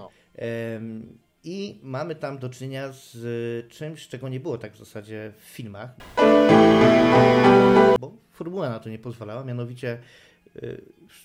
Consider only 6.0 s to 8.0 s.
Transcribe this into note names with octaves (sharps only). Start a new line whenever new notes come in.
A3 D4 B4
A2 E3 A3 G4
B2 A3 E4
B2 A3 G4 B4
G3 B3 G4 B4
A3 G4 B4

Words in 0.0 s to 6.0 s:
No. E, I mamy tam do czynienia z czymś, czego nie było tak w zasadzie w filmach,